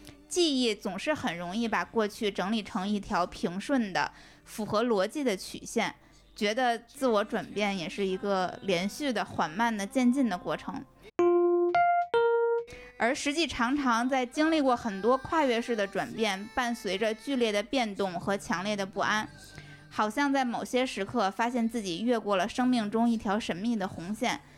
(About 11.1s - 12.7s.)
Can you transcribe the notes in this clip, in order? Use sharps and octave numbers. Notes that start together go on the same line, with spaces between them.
F4
F5
A#4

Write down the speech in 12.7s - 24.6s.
而实际常常在经历过很多跨越式的转变，伴随着剧烈的变动和强烈的不安，好像在某些时刻发现自己越过了生命中一条神秘的红线，